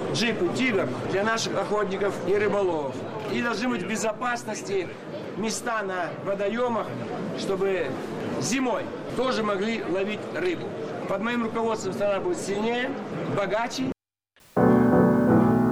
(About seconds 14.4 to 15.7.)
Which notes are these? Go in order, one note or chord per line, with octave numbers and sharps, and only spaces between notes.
E1 D2 D3 F#3 B3
E1 D2 D3 F#3 B3
B1 A2 E3 B3